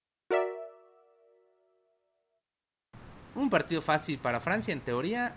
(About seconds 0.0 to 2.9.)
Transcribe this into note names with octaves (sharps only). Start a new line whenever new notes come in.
F#4 A#4 D5 E5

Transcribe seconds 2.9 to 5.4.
Un partido fácil para Francia, en teoría.